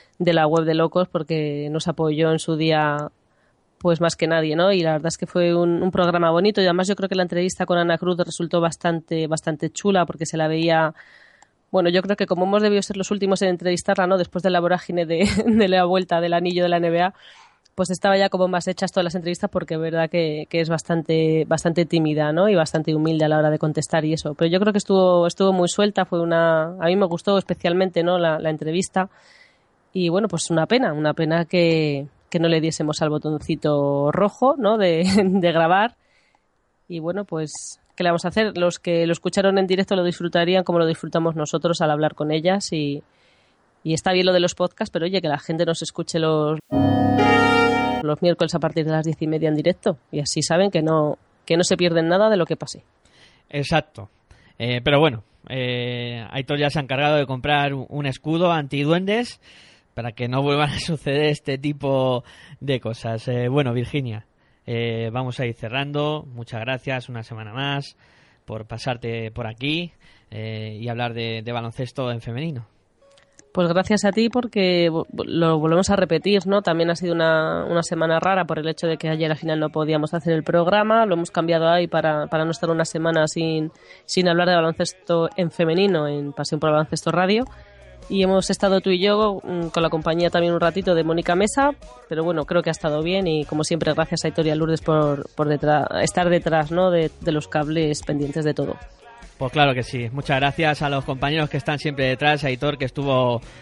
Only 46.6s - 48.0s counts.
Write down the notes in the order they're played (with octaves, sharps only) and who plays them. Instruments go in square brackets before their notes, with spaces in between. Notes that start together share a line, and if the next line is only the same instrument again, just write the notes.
[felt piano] C#2 G#2 C#3 [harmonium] B3 D#5
[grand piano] G#4 [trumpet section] A#4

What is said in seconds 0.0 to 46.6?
de la web de locos porque nos apoyó en su día pues más que nadie, ¿no? Y la verdad es que fue un, programa bonito y además yo creo que la entrevista con Ana Cruz resultó bastante, bastante chula porque se la veía bueno, yo creo que como hemos debido ser los últimos en entrevistarla, ¿no? Después de la vorágine de, de la vuelta del anillo de la NBA, pues estaba ya como más hechas todas las entrevistas porque es verdad que, que es bastante, bastante tímida, ¿no? Y bastante humilde a la hora de contestar y eso. Pero yo creo que estuvo, estuvo muy suelta, fue una, a mí me gustó especialmente, ¿no? La, la entrevista. Y bueno, pues una pena, una pena que, que no le diésemos al botoncito rojo, ¿no? De, de grabar. Y bueno, pues, ¿qué le vamos a hacer? Los que lo escucharon en directo lo disfrutarían como lo disfrutamos nosotros al hablar con ellas y, y está bien lo de los podcasts, pero oye, que la gente nos escuche los,